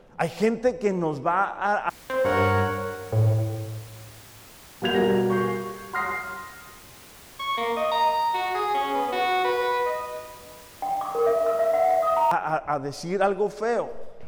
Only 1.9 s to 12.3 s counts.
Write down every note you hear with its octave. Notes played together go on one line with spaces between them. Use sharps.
C4
G2 A#4 C#5 F#5
A2
B2 G3 A#3 G6 G#6 F7
B2 G3 A#4 A#6
C#6 G6 C7
C6 D#6 F6 A#6 C7
C#6
A#3
D#5
A#5
F#4
G#4
C#4
B3
F#4
B4
D#5
G5
D6
A#4
E5
E6
E5
F#5
E5
D#6
A#5